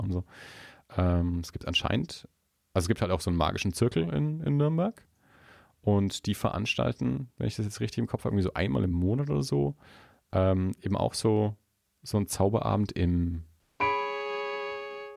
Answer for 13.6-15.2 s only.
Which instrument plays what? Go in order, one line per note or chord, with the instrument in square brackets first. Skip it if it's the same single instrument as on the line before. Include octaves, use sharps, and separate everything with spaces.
[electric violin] G#4 C#5 [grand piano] B5 D7